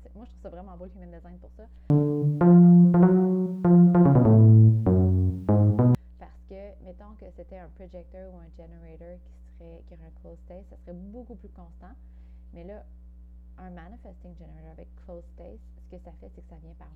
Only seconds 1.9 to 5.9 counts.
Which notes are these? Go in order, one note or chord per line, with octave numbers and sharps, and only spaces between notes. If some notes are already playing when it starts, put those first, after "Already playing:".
Already playing: D3
F3
F3
F#3
F3
F3
C#3
B2
A2
F#2
G#2
B2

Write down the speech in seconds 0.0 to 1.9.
moi, je trouve ça vraiment beau le human design pour ça.